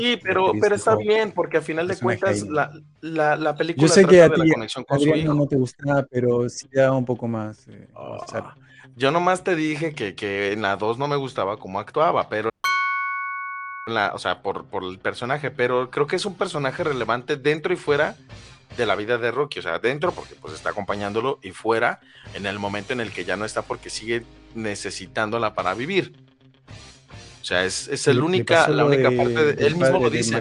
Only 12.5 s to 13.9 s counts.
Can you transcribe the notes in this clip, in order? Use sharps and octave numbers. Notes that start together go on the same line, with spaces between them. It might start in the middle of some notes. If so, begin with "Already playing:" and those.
C#6 F#6 C#7